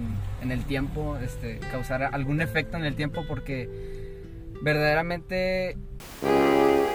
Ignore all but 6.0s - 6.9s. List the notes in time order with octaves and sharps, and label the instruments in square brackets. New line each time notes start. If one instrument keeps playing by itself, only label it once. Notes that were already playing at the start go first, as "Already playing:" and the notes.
[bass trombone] C#2 [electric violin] G4 G#4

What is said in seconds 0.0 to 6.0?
en, el tiempo? Este, causar algún efecto en el tiempo, porque verdaderamente